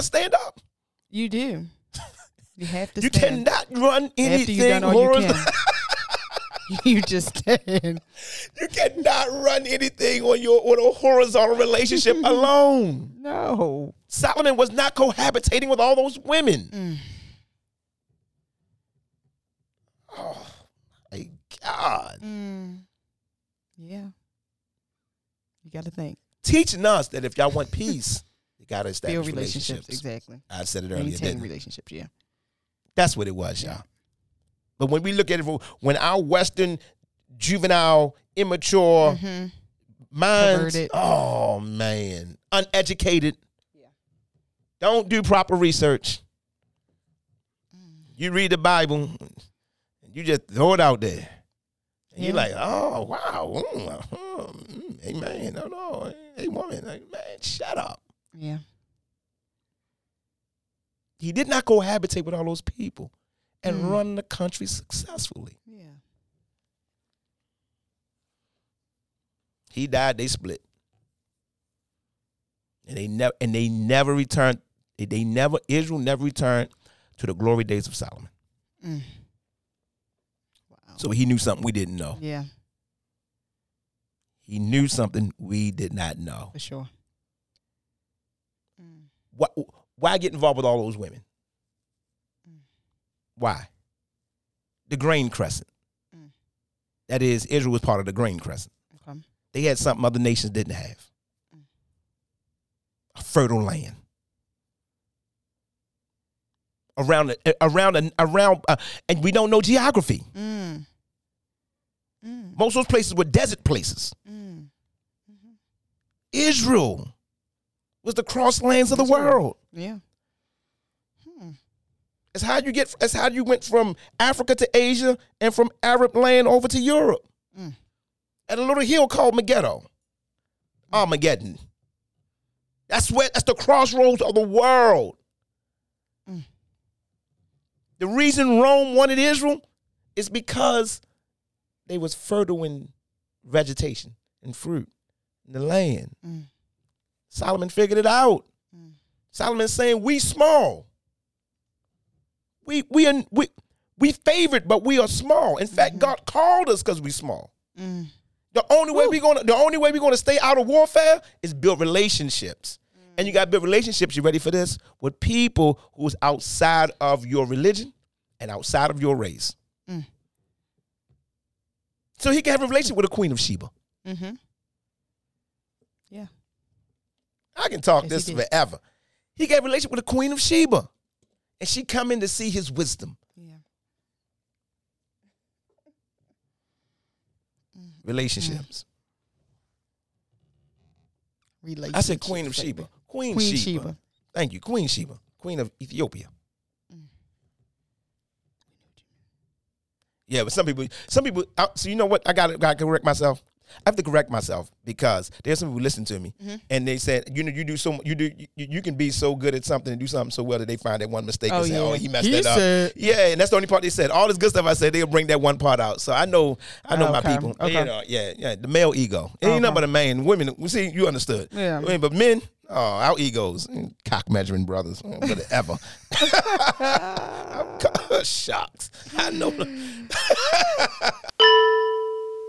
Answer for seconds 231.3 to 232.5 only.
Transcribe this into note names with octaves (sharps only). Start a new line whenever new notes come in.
A4 B5 A6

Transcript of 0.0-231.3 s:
stand up. You do. You have to You stand. cannot run anything done all you horizontal. can. you just stand. You cannot run anything on your on a horizontal relationship alone. No. Solomon was not cohabitating with all those women. Mm. Oh my God. Mm. Yeah. You got to think. Teaching us that if y'all want peace, you gotta Build establish relationships. relationships. Exactly. I said it earlier, Maintain relationships. Yeah. That's what it was, y'all. But when we look at it, for- when our Western juvenile, immature Mhm. minds, Perverted. oh man, uneducated, Yeah. don't do proper research. Mm. You read the Bible, and you just throw it out there. And you're like, oh wow, mm, mm, amen. No, no, hey woman, like, man, shut up. Yeah. He did not cohabitate with all those people and Mm. run the country successfully. Yeah. He died, they split. And they never and they never returned, they never Israel never returned to the glory days of Solomon. Mm. Wow. So he knew something we didn't know. yeah, He knew something we did not know. for sure. Why, why get involved with all those women? Mm. Why? The grain crescent. Mm. That is, Israel was part of the grain crescent. Okay. They had something other nations didn't have. Mm. A fertile land. Around, around, around, uh, and we don't know geography. Mm. Mm. Most of those places were desert places. Mm. Israel was the crosslands of the world. Yeah. Hmm. It's how you get. It's how you went from Africa to Asia and from Arab land over to Europe. Mm. At a little hill called Megiddo, Armageddon. That's where. That's the crossroads of the world. Mm. The reason Rome wanted Israel is because they was fertile in vegetation. and fruit in the land. Mm. Solomon figured it out. Mm. Solomon's saying we small. We we are we we favored, but we are small. In fact, God called us because we small. Mm. The only way we gonna the only way we're gonna stay out of warfare is build relationships. And you gotta build relationships, you ready for this? With people who's outside of your religion and outside of your race. Mm. So he can have a relationship with the Queen of Sheba. Mm-hmm. Yeah. I can talk Yes, this he forever. He got a relationship with the Queen of Sheba. And she come in to see his wisdom. Yeah. Mm. Relationships. Relationship. I said Queen of Sheba. Queen, Queen Sheba. Sheba. Thank you. Queen Sheba. Queen of Ethiopia. Mm. Yeah, but some people, some people. So you know what? I got to correct myself. I have to correct myself because there's some who listen to me Mm-hmm. and they said, you know, you do so, you do, you, you can be so good at something and do something so well that they find that one mistake Oh, and say, yeah. oh, he messed He that up. Yeah, and that's the only part they said. All this good stuff I said, they'll bring that one part out. So I know, I know Oh, my people. Okay. You know, yeah, yeah, the male ego. It ain't Okay. nothing but a man. Women, we see, you understood. Yeah. But men, oh, our egos, mm, cock measuring brothers, mm, whatever. I'm shocked. I know.